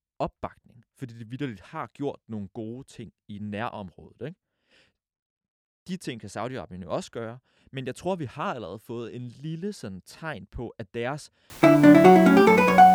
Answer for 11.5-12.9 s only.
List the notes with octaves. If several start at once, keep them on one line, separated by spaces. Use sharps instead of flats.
D3 E4
F#2 D4
E4
F#3 F#4
E4
A2 C#4
G4
F#2 A4
B4
F#2 C#5
F#5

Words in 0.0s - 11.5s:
opbakning, fordi de vidderligt har gjort nogle gode ting i nærområdet. Ikke? De ting kan Saudi-Arabien jo også gøre, men jeg tror, vi har allerede fået en lille sådan tegn på, at deres